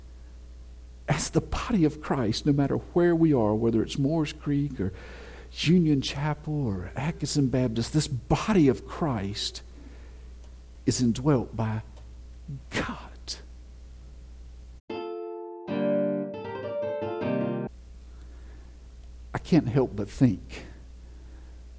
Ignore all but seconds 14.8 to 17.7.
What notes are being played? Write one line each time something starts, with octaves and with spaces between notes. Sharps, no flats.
F4 A4
D3 G3 A#3 D4
A4
G4 A#4
C5
A#4 D5
A4 C5
F4 A4
C3 D#3 G3 A#3 D#4 G4
F4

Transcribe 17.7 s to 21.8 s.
I can't help but think